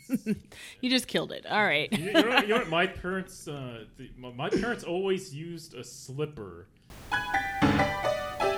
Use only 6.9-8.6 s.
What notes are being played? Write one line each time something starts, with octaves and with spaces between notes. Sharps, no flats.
G#5 B5 F#6 G#6
G5 A6 B6
F1 D#2 G#2 D3 C#4
D5 G5 B5 B6
D5 D#5 F#5
G4 D5 E5 G#5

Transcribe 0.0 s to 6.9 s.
you just killed it. All right. you, you know, what- you know what? My parents, uh, the, my, my parents always used a slipper,